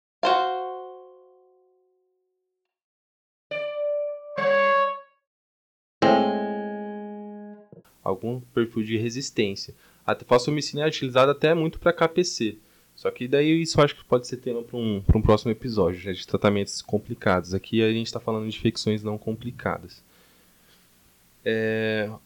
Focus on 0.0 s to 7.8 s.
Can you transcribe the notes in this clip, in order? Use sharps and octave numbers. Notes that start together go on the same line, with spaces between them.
F#4 C5 F5
D5
G3 C#5
A2 G#3 C4